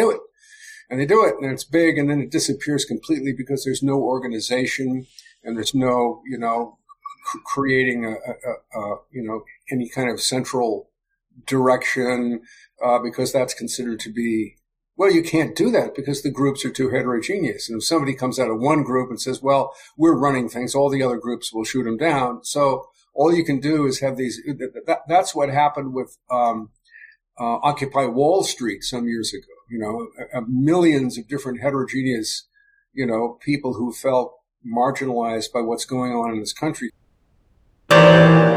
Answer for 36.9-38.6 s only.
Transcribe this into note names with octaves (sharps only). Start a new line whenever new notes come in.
D#2 A#2 E3 F#3 G4 C5 D5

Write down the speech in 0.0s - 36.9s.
do it. And they do it and it's big and then it disappears completely because there's no organization and there's no, you know, creating a, a, a, you know, any kind of central direction, uh, because that's considered to be well, you can't do that because the groups are too heterogeneous. And if somebody comes out of one group and says, well, we're running things, all the other groups will shoot them down. So all you can do is have these, that, that's what happened with, um, uh, Occupy Wall Street some years ago. You know, millions of different heterogeneous, you know, people who felt marginalized by what's going on in this country